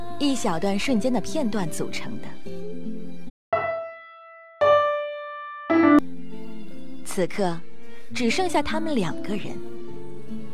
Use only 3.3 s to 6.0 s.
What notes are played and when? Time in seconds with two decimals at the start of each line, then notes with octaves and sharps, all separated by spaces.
3.53 E5
4.61 D5
5.70 E4
5.83 D4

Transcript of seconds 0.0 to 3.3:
一小段瞬间的片段组成的。